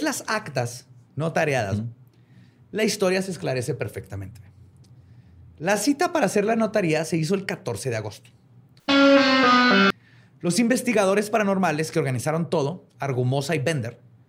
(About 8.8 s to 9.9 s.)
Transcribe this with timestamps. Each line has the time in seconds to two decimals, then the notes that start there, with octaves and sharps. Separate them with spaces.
8.89 C#4
9.17 C4
9.43 B3
9.71 G3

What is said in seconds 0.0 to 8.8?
las actas notariadas, la historia se esclarece perfectamente. La cita para hacer la notaría se hizo el 14 de agosto.